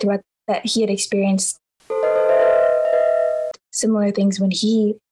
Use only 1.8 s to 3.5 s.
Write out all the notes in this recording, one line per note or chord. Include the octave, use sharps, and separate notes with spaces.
A4 C5
B4 D#5
A4 C5
C5 E5
B4 D#5
E5
B4 D#5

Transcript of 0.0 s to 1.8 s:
about that he had experienced